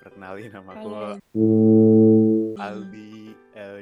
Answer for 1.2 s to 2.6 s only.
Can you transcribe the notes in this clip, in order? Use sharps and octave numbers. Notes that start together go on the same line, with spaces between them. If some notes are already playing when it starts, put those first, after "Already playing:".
A2